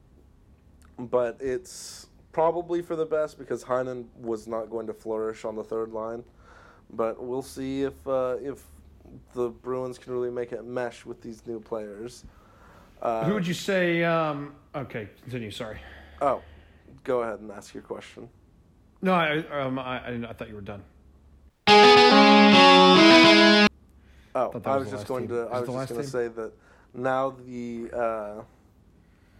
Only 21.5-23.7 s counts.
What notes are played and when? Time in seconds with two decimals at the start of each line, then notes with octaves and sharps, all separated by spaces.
21.68 G#3 G#4
21.83 B3
21.97 B3
22.11 G#3 C#4
22.53 F#3 C#4
22.96 G#3 E4
23.10 B3
23.24 G#3